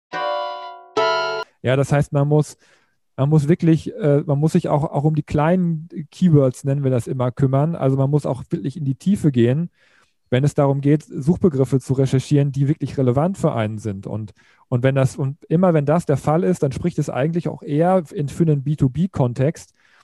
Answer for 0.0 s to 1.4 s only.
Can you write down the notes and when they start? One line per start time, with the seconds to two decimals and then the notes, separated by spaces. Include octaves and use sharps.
0.13 F#4 C5 D5 F5 B5
0.97 C#3 F#3 A4 E5 B5 F6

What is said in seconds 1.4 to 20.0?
Ja, das heißt, man muss, man muss wirklich, äh, man muss sich auch, auch um die kleinen Keywords, nennen wir das immer, kümmern. Also man muss auch wirklich in die Tiefe gehen, wenn es darum geht, Suchbegriffe zu recherchieren, die wirklich relevant für einen sind. Und, und wenn das, und immer wenn das der Fall ist, dann spricht es eigentlich auch eher in, für einen B2B-Kontext,